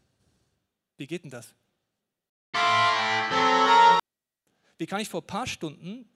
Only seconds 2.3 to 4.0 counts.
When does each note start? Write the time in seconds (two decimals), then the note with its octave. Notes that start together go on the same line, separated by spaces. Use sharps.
2.55 E4 A4 F5 C6 D6
2.96 G5
3.31 F#3 C4 A4
3.66 A4 A#4 A#5